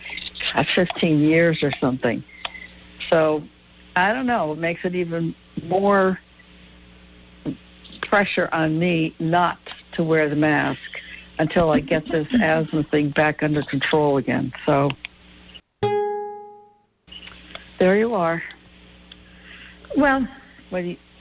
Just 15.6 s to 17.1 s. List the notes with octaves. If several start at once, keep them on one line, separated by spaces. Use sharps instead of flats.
G#4